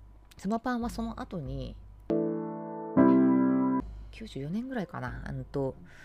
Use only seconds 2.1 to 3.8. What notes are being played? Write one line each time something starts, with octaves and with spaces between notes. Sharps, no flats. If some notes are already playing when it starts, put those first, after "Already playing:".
Already playing: E3 A3 D4
C3 G3 C4 E4